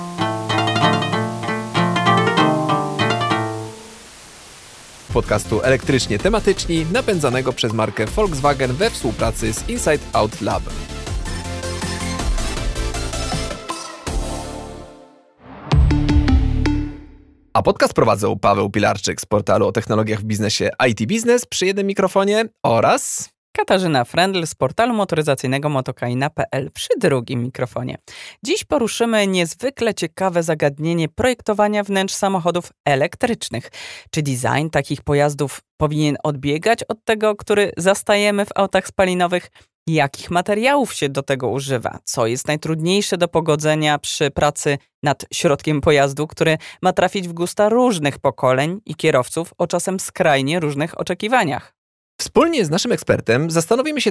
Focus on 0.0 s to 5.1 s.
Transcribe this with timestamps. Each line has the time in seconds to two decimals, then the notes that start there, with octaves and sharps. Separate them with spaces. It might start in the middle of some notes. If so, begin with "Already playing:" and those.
Already playing: F3
0.18 A2 A3
0.49 A2 A3 D#5
0.58 F5
0.67 D#5
0.76 F5
0.81 D3 F3 A3 D#5
0.93 F5
1.02 D#5
1.12 A#2 A3
1.43 A#2 A3
1.74 A#2 F3 A3 A#4
1.96 F4
2.06 A#2 F3 A3 G4
2.17 A4
2.27 A#4
2.37 C3 D#3 A3 C5
2.69 D3 G3
2.99 A#2 A3 D#5
3.10 F5
3.21 D5
3.30 A2 A3 A#4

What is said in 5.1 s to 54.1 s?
podcastu Elektrycznie Tematyczni, napędzanego przez markę Volkswagen we współpracy z Inside Out Lab. A podcast prowadzą Paweł Pilarczyk z portalu o technologiach w biznesie IT Business przy jednym mikrofonie oraz Katarzyna Frendl z portalu motoryzacyjnego motokaina.pl przy drugim mikrofonie. Dziś poruszymy niezwykle ciekawe zagadnienie projektowania wnętrz samochodów elektrycznych. Czy design takich pojazdów powinien odbiegać od tego, który zastajemy w autach spalinowych? Jakich materiałów się do tego używa? Co jest najtrudniejsze do pogodzenia przy pracy nad środkiem pojazdu, który ma trafić w gusta różnych pokoleń i kierowców o czasem skrajnie różnych oczekiwaniach? Wspólnie z naszym ekspertem zastanowimy się